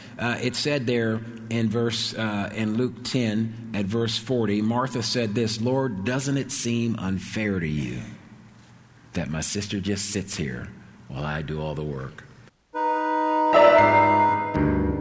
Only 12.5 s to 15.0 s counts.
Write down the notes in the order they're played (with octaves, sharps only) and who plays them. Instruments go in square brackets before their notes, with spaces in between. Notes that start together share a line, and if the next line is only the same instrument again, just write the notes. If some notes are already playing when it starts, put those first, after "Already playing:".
[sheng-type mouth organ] D#4 B4
[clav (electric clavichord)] G3 F4 [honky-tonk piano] D5 E5 A#5
[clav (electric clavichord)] G#2 F4 G4 [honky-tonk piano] C7
[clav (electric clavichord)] D2 G2 D#3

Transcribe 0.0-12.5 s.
Uh, it said there in verse uh, in Luke 10 at verse 40, Martha said this, Lord, doesn't it seem unfair to you that my sister just sits here while I do all the work?